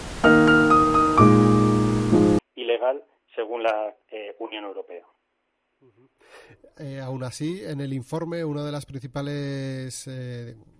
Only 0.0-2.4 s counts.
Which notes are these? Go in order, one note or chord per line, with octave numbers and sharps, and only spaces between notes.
D#3 A#3 D#4 F6
F6
D#6
D#6
A#2 G#3 D#4 D6
G#2 F3 G#3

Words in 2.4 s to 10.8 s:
ilegal según la eh, Unión Europea. Eh, aún así, en el informe, una de las principales, eh,